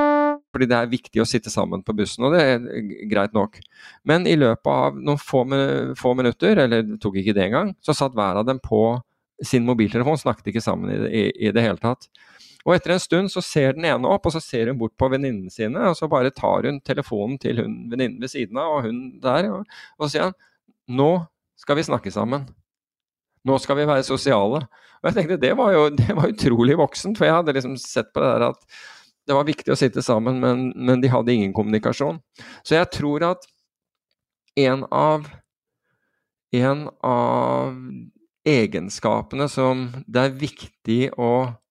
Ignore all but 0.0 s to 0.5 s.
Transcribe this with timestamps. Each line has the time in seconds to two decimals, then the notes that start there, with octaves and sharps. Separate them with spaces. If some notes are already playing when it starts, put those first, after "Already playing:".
Already playing: D4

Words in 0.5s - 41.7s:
Fordi det er viktig å sitte sammen på bussen, og det er greit nok. Men i løpet av noen få, få minutter, eller det tok ikke det engang, så satt hver av dem på sin mobiltelefon, snakket ikke sammen i det, i, i det, hele tatt. Og etter en stund så ser den ene opp, og så ser hun bort på venninnene sine, og så bare tar hun telefonen til hun venninnen ved siden av, og hun der, og, og sier han nå skal vi snakke sammen. Nå skal vi være sosiale. Og jeg tenkte det var jo det var utrolig voksent, for jeg hadde liksom sett på det der at det var viktig å sitte sammen, men, men de hadde ingen kommunikasjon. Så jeg tror at en av en av egenskapene som det er viktig å